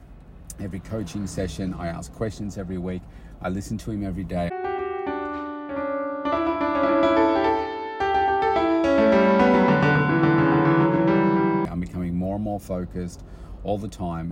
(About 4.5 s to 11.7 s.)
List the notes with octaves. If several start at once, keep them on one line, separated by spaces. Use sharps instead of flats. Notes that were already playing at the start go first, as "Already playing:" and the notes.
Already playing: F#4 G4
G4
G4
D4
C#4
D4
D4
E4
E4
D4
C#4
E4
D4
E4
A4
G4
A4
G4
G4
G4
A4
E4
C#4
A3
G3
C#4
B3
F#3
D3
D3
D3
E3
D3
C#3
D3
E3
F#3
E3
G3
G3